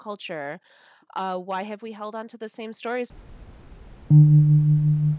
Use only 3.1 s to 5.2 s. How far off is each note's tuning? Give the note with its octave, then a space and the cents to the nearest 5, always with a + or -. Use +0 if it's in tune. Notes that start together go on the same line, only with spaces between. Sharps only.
D3 +40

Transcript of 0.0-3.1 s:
culture? Uh, why have we held on to the same stories